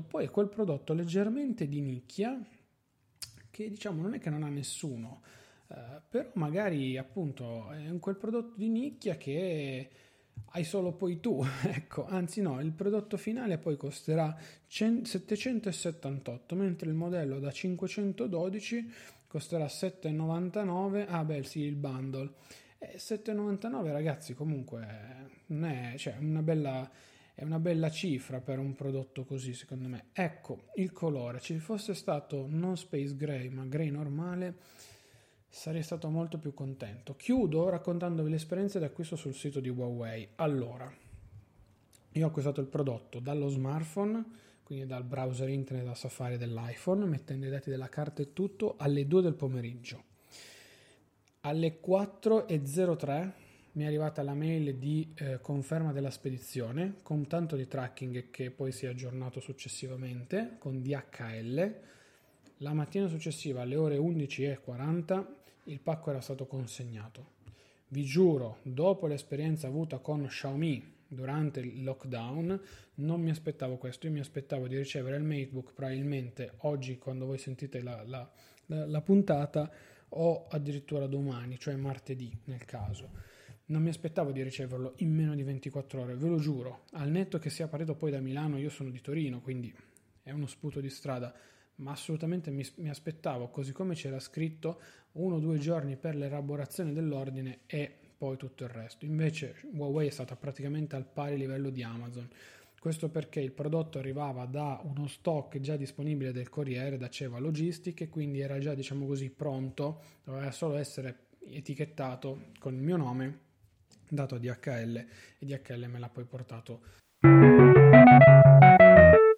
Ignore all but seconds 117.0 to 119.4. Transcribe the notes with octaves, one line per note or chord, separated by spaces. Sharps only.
C#3 E4
B3 G#4
C#3 F#4
C#3 A4
B3 E5
C#3 F#5
E5
C#3
C#3
F#3 F#5
F#3 E5
E2 D#5
A4